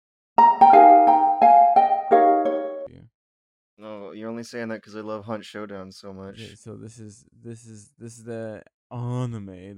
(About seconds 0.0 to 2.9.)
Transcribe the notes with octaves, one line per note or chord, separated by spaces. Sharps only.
A#5
G5 A#5
D#4 G4 A#4 F5 G#5
G5 A#5
F5 G#5
D#5 G5
D#4 G4 A#4 C#5 F5
C#5